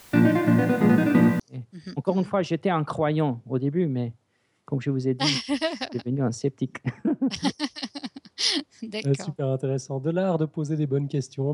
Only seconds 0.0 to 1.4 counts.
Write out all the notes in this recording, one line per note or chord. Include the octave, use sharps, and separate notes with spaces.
A#2 F3 D4
D#4
F4
A#2 F3 D4
B3
B3
A#2 F3 G#3
B3
D#4
D4
A#2 F3 B3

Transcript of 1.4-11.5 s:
Mhm. Encore une fois, j'étais un croyant au début, mais comme je vous ai dit, je suis devenu un sceptique. Euh, super intéressant. De l'art de poser des bonnes questions.